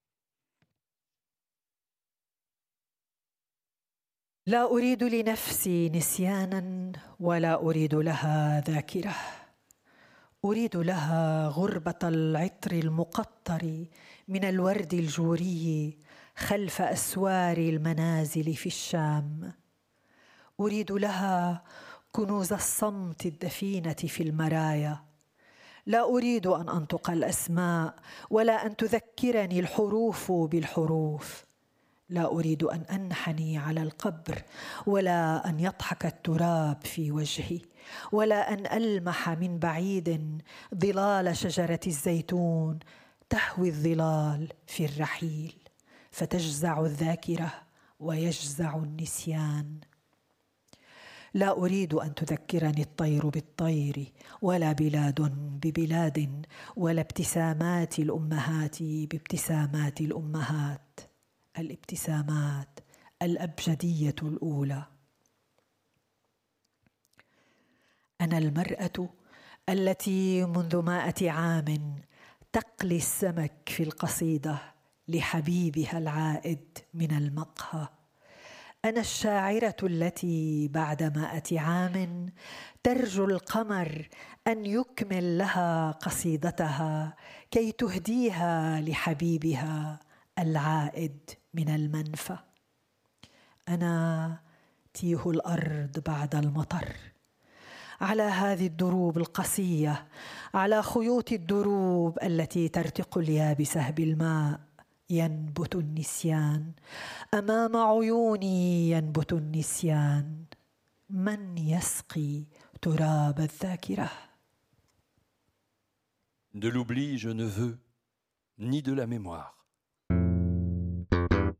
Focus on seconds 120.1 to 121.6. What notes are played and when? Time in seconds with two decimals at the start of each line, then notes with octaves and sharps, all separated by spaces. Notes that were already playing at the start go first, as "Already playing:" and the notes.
Already playing: F2 A2
121.12 F2
121.31 E2 G2